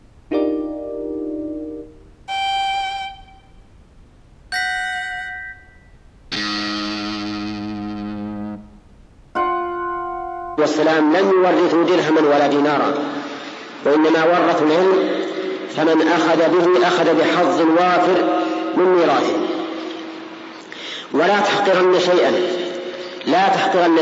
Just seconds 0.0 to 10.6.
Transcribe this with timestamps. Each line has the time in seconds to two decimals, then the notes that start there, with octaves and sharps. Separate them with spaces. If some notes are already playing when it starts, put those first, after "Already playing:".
0.31 D4 D#4 F4 G4 A#4 D5
2.29 G5
4.52 F#5 G6 A#6 B6
6.32 F2 G#2
9.35 F4 F#5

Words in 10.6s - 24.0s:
والسلام لم يورثوا درهما ولا دينارا وإنما ورثوا العلم فمن أخذ به أخذ بحظ وافر من ميراثه. ولا تحقرن شيئا. لا تحقرن